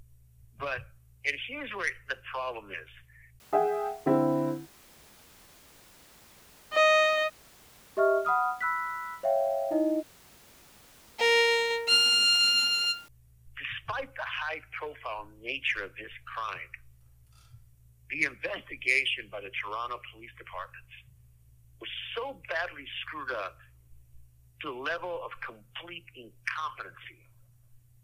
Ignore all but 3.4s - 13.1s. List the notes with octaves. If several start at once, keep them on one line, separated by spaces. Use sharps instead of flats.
G#4 E5 F#5 G5
D3 C4 E4
D#5
G4 D#5 E5 C#6 F6
F#5 B5 D#6 F6
B5 E6 F#6 B6
C#5 E5 F5 G5
D#4 E4 D#5
A#4
F6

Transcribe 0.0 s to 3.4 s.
But, and here's where the problem is.